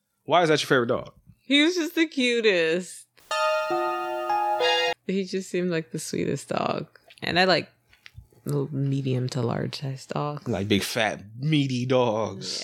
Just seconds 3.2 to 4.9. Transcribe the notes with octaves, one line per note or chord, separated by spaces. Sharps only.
D#5 A5 F6
F4 F#5 D#6
G#5
B4 F5 G#5 A#5